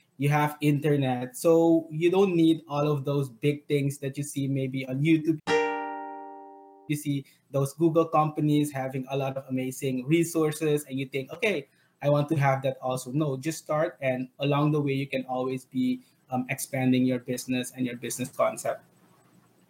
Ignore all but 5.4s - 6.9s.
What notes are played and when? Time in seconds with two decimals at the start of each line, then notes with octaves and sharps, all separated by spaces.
5.47 D4 G4 A#4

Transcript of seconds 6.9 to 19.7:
You see those google companies having a lot of amazing resources and you think okay i want to have that also. No just start and along the way you can always be um, expanding your business and your business concept